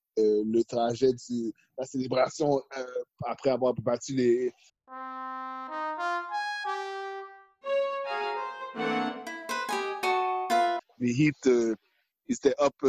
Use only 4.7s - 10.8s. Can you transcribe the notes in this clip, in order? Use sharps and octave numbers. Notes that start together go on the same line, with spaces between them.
C4
D#4
F4
G#5
G4
C#5
F#4 G#4 F5 G#5 A#5
C5
E3 A3 A#3 C4 D4 F#5
E4
B4 C5
G4 D#5 G#5
F#4 D#5 A5 C#6
F4 B4 E5